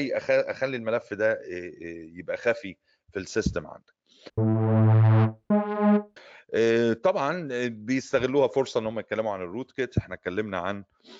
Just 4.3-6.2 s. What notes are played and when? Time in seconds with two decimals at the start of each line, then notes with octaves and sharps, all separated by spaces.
4.38 A2
5.50 G#3